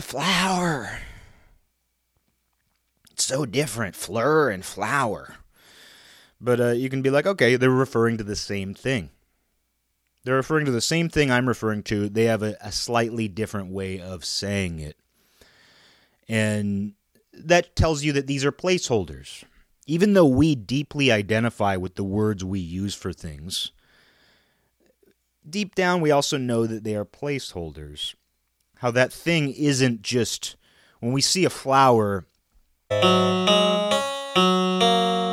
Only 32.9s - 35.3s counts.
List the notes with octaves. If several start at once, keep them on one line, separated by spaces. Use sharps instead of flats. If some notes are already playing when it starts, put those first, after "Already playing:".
Already playing: G#2 E5
F#3
G#3
C#4
F#3
A#3